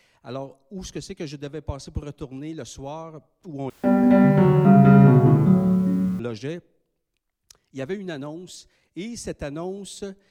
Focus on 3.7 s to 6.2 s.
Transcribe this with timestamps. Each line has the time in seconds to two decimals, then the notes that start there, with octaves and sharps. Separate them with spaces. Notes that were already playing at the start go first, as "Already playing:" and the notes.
3.84 G3 B3
4.03 B3
4.11 G3
4.24 D3
4.37 F#3
4.45 D3
4.65 C#3 G3
4.85 C#3 G3
5.05 B2 D3
5.26 A2 D3
5.46 F#3
5.66 F#3
5.87 C#4